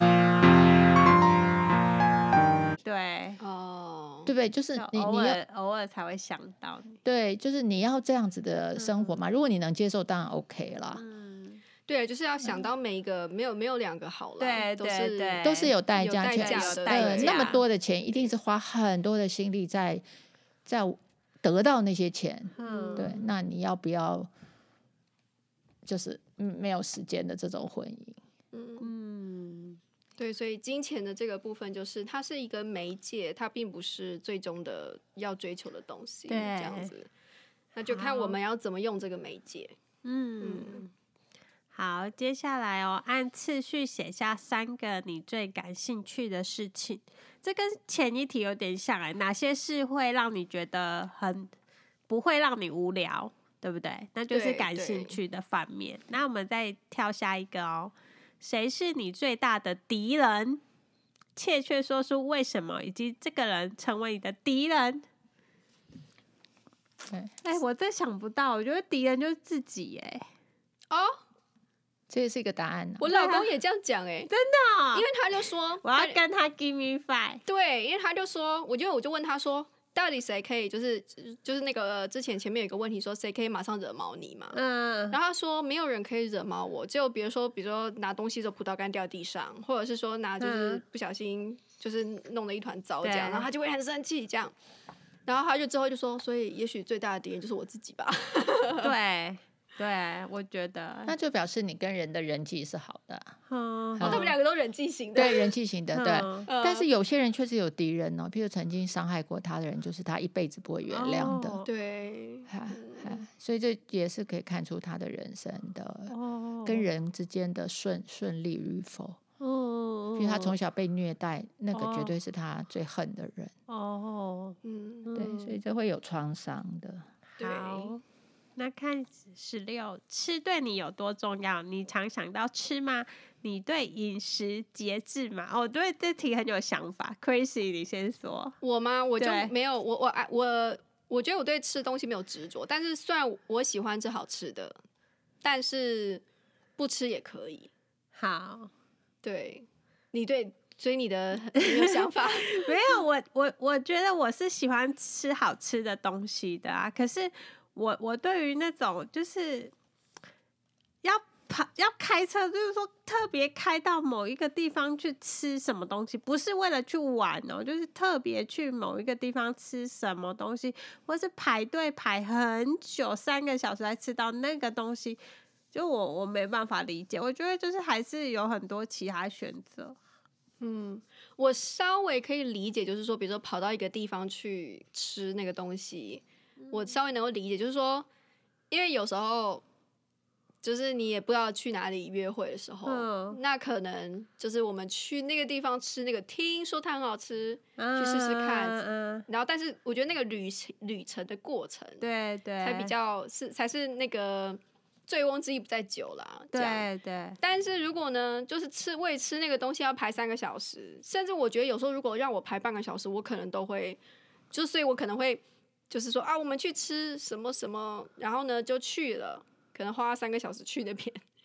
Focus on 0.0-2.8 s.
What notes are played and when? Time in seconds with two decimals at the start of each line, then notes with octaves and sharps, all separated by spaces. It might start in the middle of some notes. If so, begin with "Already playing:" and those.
Already playing: A#2 F3 F5
0.43 F2 C3 F3
0.96 C#6
1.06 G2 F3 C6
1.22 A#5
1.70 A#2 F3
2.00 G#5
2.32 G2 D#3 G5